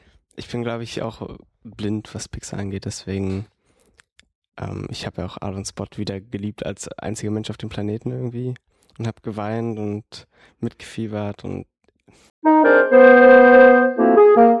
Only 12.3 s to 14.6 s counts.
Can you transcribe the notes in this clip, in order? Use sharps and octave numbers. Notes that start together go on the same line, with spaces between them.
D#4
G#3 C4 D4 A#4 C5 D5
B3 C5
F3 A3 A#3 C4 E4 F#4
G#4
A#3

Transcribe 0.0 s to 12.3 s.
ich bin, glaube ich, auch blind, was Pixar angeht. Deswegen, ähm, ich habe ja auch und Spot wieder geliebt als einziger Mensch auf dem Planeten irgendwie und habe geweint und mitgefiebert und